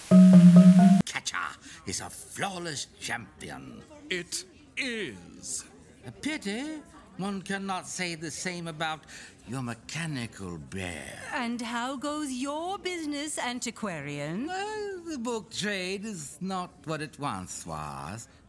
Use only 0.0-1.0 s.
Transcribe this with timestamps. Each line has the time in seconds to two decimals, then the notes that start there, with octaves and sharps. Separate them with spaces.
0.11 F#3
0.33 F3
0.56 F#3
0.79 G3